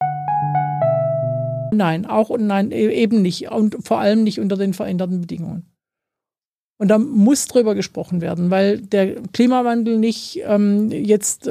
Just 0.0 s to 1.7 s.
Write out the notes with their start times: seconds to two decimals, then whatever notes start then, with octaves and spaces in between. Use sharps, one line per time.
0.01 D3 F#5
0.28 G#5
0.42 D3
0.55 F#5
0.82 B2 E5
1.22 B2